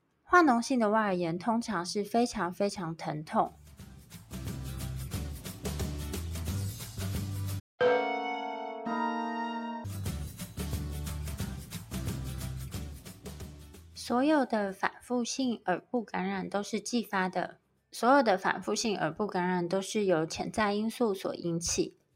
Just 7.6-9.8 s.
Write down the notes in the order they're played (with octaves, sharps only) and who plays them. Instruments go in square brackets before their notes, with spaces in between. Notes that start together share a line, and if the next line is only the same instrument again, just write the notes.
[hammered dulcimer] A3 A#3 C#4 [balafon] B4 [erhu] F#5
[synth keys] A#3 [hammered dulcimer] D#4 F5 B5 [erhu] A#5